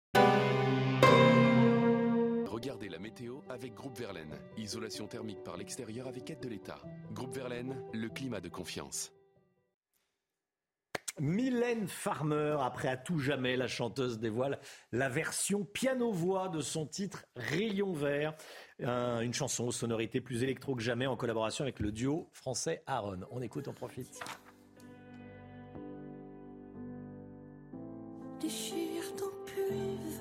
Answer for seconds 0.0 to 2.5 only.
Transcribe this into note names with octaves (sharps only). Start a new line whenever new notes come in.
C3 G3 G#3 B3
E3 A#3 E4 C5